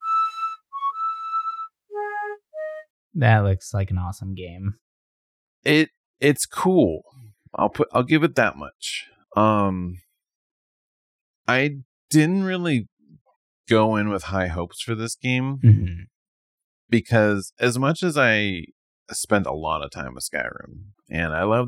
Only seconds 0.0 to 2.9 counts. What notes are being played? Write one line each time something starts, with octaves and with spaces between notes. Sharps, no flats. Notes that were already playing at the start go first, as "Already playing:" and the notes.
E6
C#6
E6
G#4
D#5